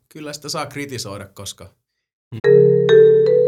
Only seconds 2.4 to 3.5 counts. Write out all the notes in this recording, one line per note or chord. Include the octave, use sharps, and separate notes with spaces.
C#3 F3 G#4 A#4
G4 A4
B4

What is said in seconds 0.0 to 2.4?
Kyllä sitä saa kritisoida, koska mm.